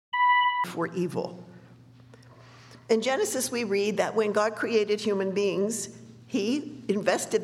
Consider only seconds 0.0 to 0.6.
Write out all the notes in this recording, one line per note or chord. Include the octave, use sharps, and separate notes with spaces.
B5